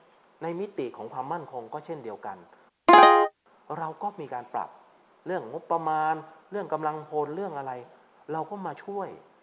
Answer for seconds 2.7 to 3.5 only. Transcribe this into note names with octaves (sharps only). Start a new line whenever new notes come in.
F4 G#4 D#5 G5